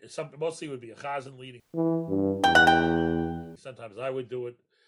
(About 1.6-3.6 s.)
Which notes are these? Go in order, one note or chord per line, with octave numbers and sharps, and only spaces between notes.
E3
G2
E2 G5
F#5
G5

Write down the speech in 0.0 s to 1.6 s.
Some mostly it would be a chazan leading.